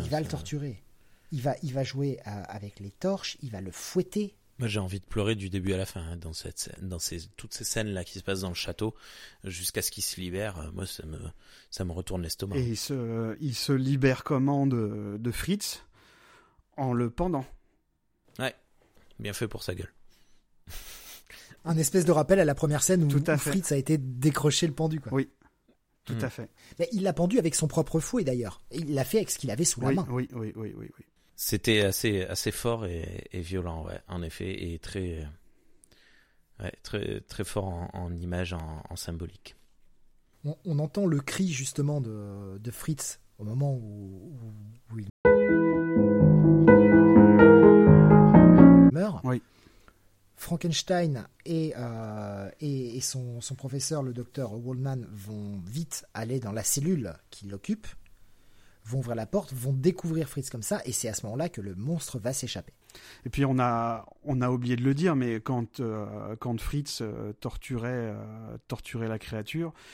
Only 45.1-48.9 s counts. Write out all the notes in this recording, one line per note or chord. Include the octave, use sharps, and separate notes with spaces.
G#3 B4
E3
E3
G#2
G#1
E3
G#2 B4
E3
G#2
E3 A#4
G#3
G#1
G#3 G#4
A#1 D#4
A#1 C#4